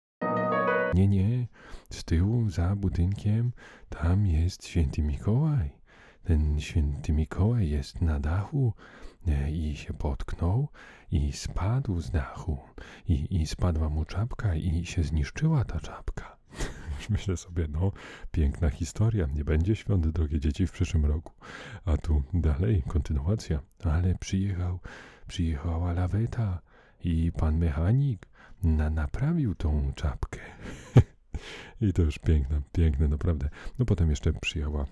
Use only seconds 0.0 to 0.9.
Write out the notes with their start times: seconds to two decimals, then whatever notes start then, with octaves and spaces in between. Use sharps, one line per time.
0.21 A#2 F#3 B3 D#4 D#5
0.37 D#5
0.52 C#5
0.67 B4